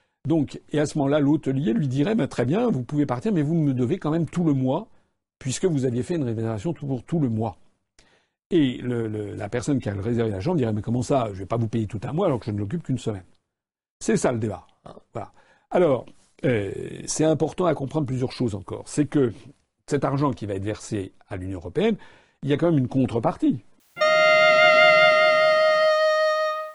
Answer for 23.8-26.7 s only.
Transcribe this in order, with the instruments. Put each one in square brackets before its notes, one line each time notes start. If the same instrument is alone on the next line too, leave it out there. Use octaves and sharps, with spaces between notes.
[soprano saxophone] D#5 [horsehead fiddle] F5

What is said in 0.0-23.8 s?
Donc, et à ce moment-là, l'hôtelier lui dirait, bah, très bien, vous pouvez partir, mais vous me devez quand même tout le mois, puisque vous aviez fait une réservation pour tout le mois. Et le, la personne qui a réservé la chambre dirait, mais comment ça, je vais pas vous payer tout un mois alors que je ne l'occupe qu'une semaine. C'est ça le débat. Voilà. Alors, euh, c'est important à comprendre plusieurs choses encore. C'est que cet argent qui va être versé à l'Union européenne, il y a quand même une contrepartie.